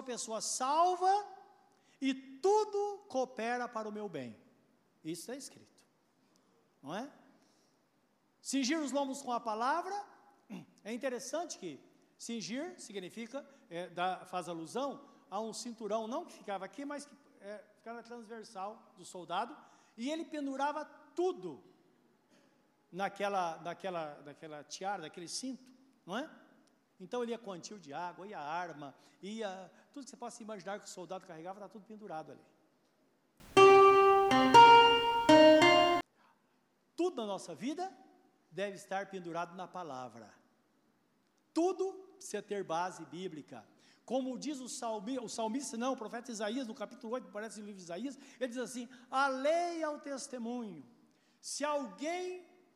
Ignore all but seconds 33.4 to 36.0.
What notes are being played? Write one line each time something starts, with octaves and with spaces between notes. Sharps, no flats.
G4
C4
A#4
D#4
F4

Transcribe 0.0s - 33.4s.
a pessoa salva e tudo coopera para o meu bem. Isso está escrito, não é? Cingir os lombos com a palavra, é interessante que cingir significa, é, dá, faz alusão a um cinturão, não que ficava aqui, mas que é, ficava transversal do soldado, e ele pendurava tudo naquela, naquela, naquela tiara, daquele cinto, não é? Então ele ia quantil de água, ia arma, ia. Tudo que você possa imaginar que o soldado carregava, está tudo pendurado ali.